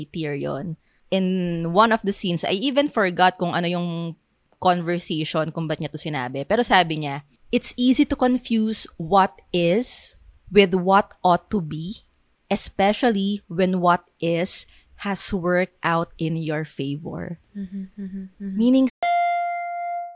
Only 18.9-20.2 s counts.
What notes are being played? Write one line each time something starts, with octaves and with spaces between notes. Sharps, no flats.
F5